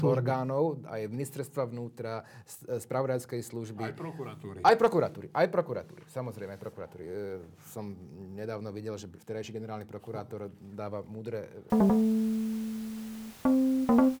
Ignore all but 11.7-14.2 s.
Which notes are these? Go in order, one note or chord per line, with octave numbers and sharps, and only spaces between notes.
A3
G3
A3
C4
A#3
C4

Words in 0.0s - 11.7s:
služby. orgánov, aj ministerstva vnútra, e, spravodajskej služby. Aj prokuratúry. Aj prokuratúry, aj prokuratúry, samozrejme aj prokuratúry. E, som nedávno videl, že vtedajší generálny prokurátor dáva múdre e,